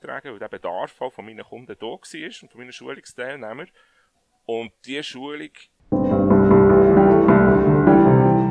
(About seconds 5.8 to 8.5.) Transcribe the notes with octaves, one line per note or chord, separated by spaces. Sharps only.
G1 C4
G2
C2
C2
A1
E3
G3
E3 A3
C2
D2
D3
E3 G3
C3
E3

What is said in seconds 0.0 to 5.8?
tragen, weil der Bedarf auch von meinen Kunden da war und von meinen Schulungsteilnehmern. Und diese Schulung